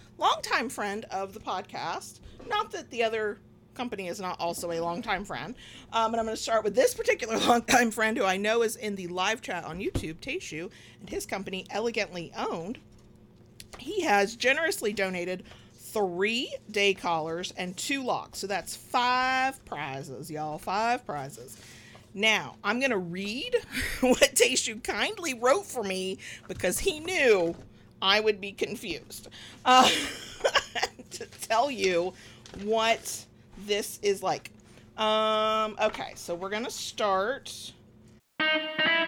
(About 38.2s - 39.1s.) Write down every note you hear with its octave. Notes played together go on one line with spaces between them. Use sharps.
D#4
D#4
E4